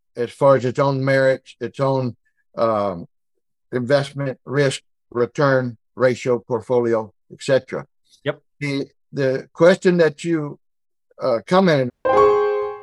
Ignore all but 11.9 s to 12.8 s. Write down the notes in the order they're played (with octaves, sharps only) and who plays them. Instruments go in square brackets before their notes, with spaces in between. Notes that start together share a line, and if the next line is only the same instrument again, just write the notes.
[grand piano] C5
G5
G#4
C#6